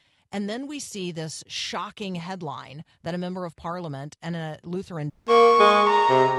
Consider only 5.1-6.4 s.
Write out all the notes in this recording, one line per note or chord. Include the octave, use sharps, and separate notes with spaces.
A#3 C#6
G#3
A#5
C3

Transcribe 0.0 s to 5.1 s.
And then we see this shocking headline that a member of parliament and a Lutheran